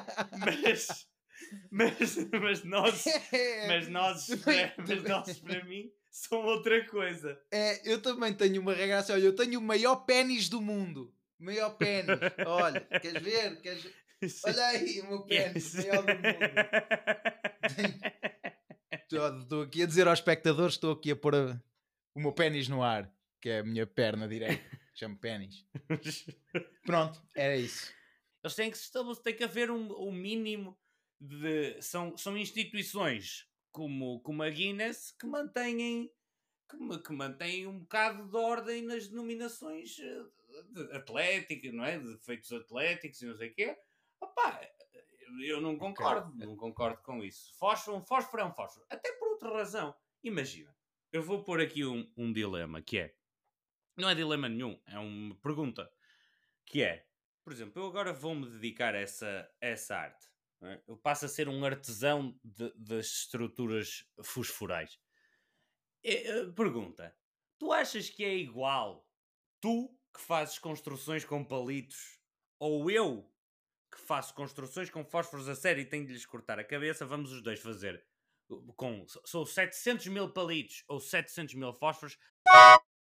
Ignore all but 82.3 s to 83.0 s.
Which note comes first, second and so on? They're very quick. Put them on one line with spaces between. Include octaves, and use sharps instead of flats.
F#5 C#6 D#5 B5